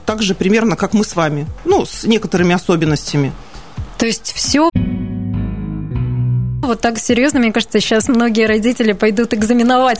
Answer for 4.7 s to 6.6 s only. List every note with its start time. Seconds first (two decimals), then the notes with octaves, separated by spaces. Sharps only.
4.75 G#1 G#2 F#3 B3
5.33 G#1 G#2
5.91 B1 B2